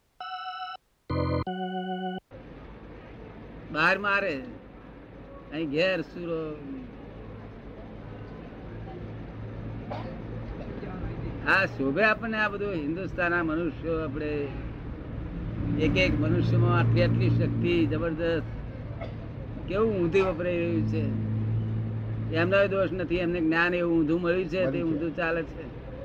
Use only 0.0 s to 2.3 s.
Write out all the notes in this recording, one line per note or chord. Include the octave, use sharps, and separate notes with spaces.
F#5 E6
F2 C3 D#4 B4 D5 C6
F#3 F#5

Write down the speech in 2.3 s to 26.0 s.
બહાર મારે. અહીં ઘેર સુરો. આ શોભે આપણને આ બધું હિન્દુસ્તાનના મનુષ્યો, આપણે એક એક મનુષ્યમાં આટલી આટલી શક્તિ, જબરદસ્ત. કેવું ઊંધી વપરાઈ રહ્યું છે. એમનો દોષ નથી. એમને જ્ઞાન એવું ઊંધું મળ્યું છે તે ઊંધું ચાલે છે.